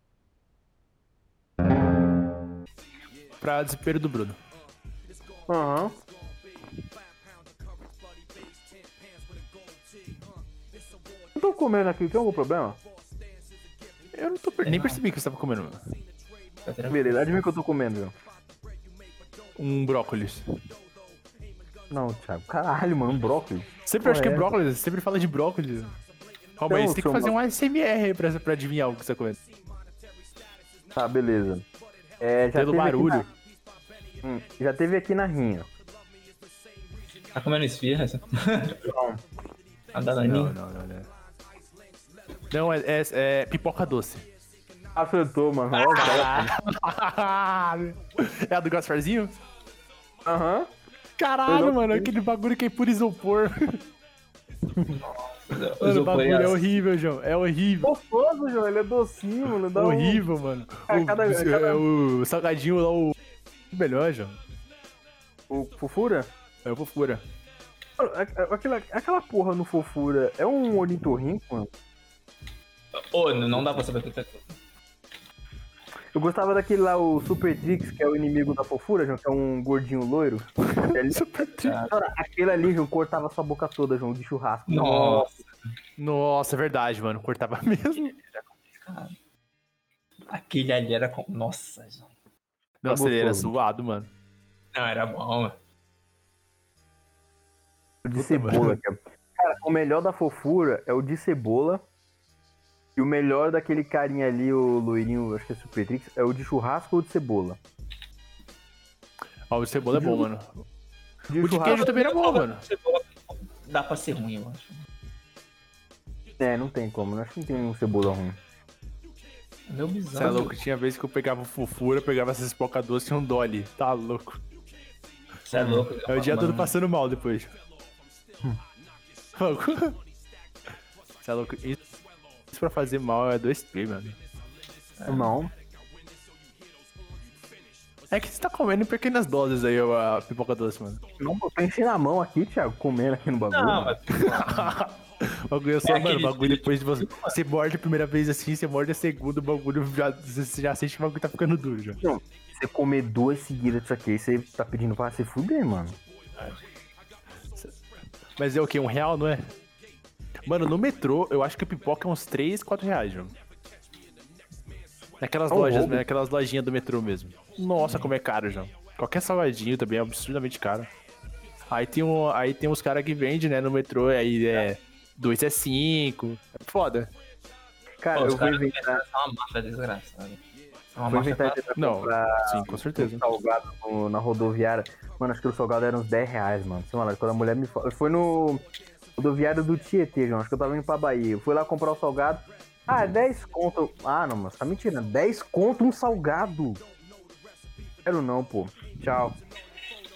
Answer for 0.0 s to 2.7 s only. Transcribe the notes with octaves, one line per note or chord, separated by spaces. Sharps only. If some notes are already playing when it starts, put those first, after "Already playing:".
F2
F#2
C3
C#3
F2